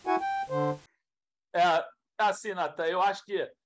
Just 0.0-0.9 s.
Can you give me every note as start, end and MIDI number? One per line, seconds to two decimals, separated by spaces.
0.07 0.16 64
0.07 0.16 66
0.07 0.16 78
0.07 0.16 80
0.21 0.42 79
0.50 0.71 50
0.50 0.71 72